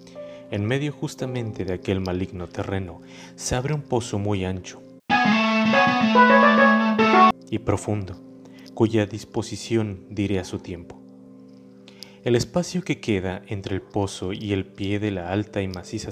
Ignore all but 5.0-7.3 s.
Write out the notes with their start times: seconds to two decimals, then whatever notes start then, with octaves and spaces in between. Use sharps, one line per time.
5.10 B3 G#5
5.26 G#3
5.31 A3
5.65 A3
5.73 B3 C#5
5.87 B3
6.01 A3
6.15 B4
6.30 C#5
6.43 D5
6.58 C#5
6.99 A3 A4
7.13 F#4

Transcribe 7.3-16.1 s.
y profundo, cuya disposición diré a su tiempo. El espacio que queda entre el pozo y el pie de la alta y maciza